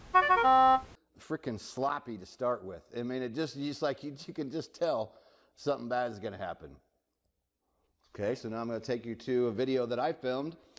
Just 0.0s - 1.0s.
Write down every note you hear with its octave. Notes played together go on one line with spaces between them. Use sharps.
F#4
D5
F#4
A#4
C4